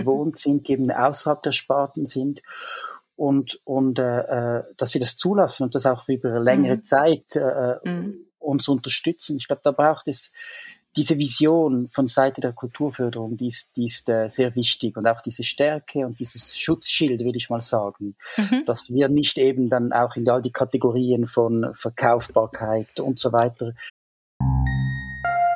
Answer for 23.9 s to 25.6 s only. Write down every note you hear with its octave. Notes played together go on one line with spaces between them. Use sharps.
C2
A#6
F5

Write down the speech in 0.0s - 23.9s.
gewohnt sind, die eben außerhalb der Sparten sind. Und, und äh, äh dass sie das zulassen und das auch über längere mhm. Zeit äh, äh mhm. uns unterstützen. Ich glaube, da braucht es diese Vision von Seite der Kulturförderung, die ist, die ist äh, sehr wichtig und auch diese Stärke und dieses Schutzschild, würde ich mal sagen, mhm. dass wir nicht eben dann auch in all die Kategorien von Verkaufbarkeit und so weiter